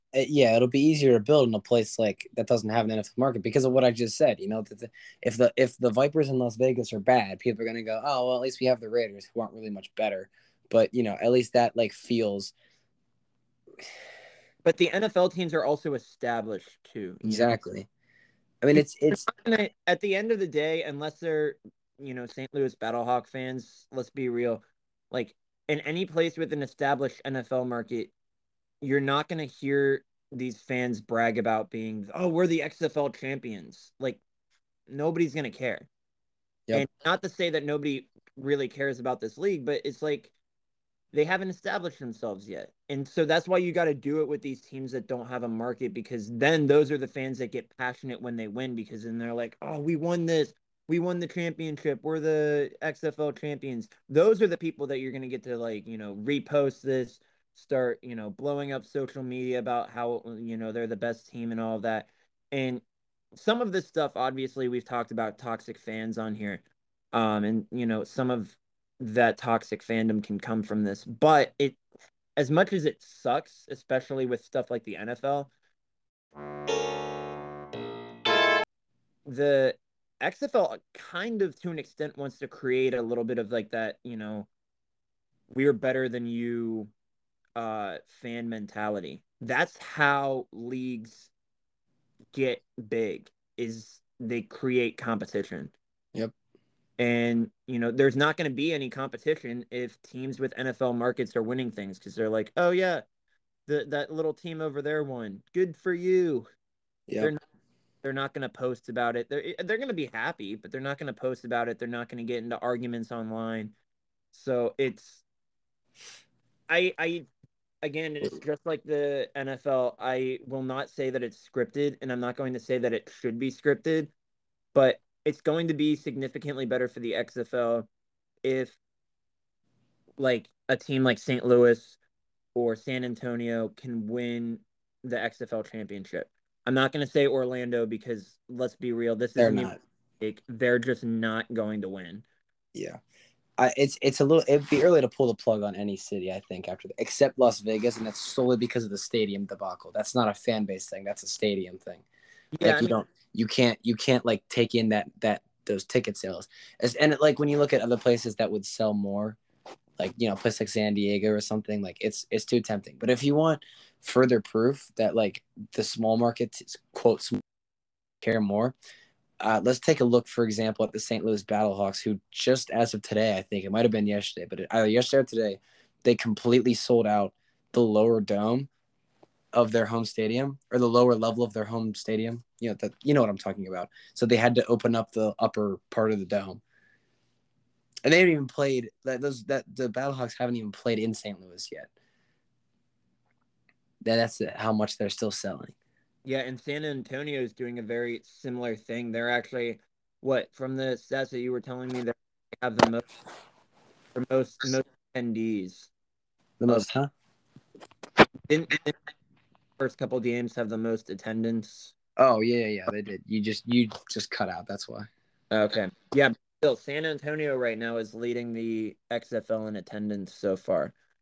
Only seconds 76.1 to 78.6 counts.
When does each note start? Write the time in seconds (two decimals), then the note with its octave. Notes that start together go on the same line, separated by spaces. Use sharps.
76.33 D2
76.68 C#4 A4 A#4
77.73 A#1
78.26 A#2 G#3 E4 F4 A4